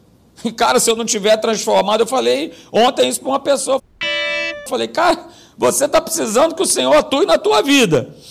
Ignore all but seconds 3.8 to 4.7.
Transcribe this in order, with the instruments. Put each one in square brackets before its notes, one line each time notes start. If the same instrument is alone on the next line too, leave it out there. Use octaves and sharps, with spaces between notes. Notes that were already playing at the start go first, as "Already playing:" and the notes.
[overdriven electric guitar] E4 [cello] D5